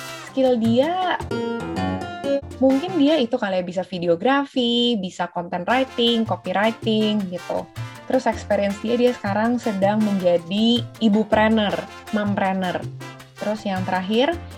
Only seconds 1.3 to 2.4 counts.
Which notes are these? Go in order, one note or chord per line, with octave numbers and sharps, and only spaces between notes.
A#3 A#4
E2
F#2
F4
C#4 C#5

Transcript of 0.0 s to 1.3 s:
skill dia